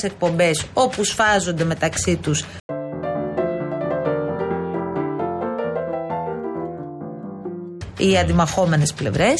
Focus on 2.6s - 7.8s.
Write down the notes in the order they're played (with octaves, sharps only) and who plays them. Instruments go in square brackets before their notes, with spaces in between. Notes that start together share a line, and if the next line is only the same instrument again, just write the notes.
[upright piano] D3 C5 E5
E1
D5 F5
D2
F3 C5 E5
D3
E5
E1 D5
C5 E5
D3 A#4 D5
F1
G4 A#4
F2
F1 E4 G4
D3 E4 G4
F1 F4 A4
A#3 A4 C5
A#4 D5
E2
C5 E5
E3
E5 G5
E2 F5 A5
G4 A#4
A#3
E4 G4
E2 E4
F4
D3 F4
A1
G2
F3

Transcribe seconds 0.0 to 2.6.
εκπομπές όπου σφάζονται μεταξύ τους